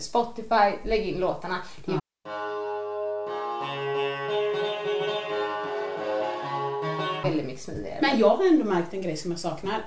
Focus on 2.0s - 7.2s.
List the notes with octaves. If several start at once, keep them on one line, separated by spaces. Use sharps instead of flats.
G#2
A#2
C#3
C#3
G#3
F#3
G#3
F#3
F#3
G#3
G#2
F#2
G#2
A#2
C#3
D#3
F#3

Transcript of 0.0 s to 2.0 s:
Spotify, lägg in låtarna. Det är Ja.